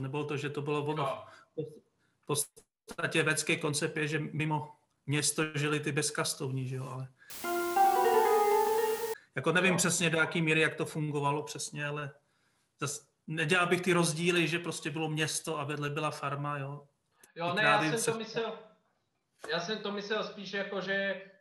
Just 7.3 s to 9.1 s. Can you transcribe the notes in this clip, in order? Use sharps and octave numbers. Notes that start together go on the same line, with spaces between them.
F4
G4
F#4
B4
A#4
A4
G#4
A4
A4
A#4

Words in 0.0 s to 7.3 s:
nebylo to, že to bylo ono. No. V podstatě vědecký koncept je, že mimo město žili ty bezkastovní, že jo, ale